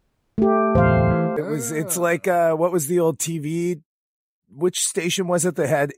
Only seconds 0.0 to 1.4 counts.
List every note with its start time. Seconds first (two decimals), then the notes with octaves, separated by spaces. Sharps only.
0.38 A3 G4
0.75 D1 A1 E2 C5 F5
1.10 E3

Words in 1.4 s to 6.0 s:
It was. It's like uh, what was the old TV? Which station was it that had?